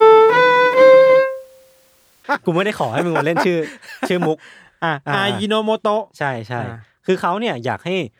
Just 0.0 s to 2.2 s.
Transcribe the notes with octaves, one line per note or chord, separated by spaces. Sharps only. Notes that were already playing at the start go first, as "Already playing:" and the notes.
Already playing: A4
B4
C5